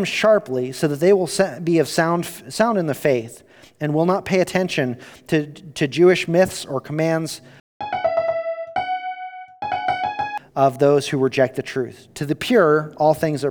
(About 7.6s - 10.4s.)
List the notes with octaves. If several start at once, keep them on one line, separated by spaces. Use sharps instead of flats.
G#5
F#5
E5
E5
E5
F#5
G#5
F#5
F#5
G#5
G#5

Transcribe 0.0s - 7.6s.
sharply so that they will be of sound, sound in the faith and will not pay attention to, to Jewish myths or commands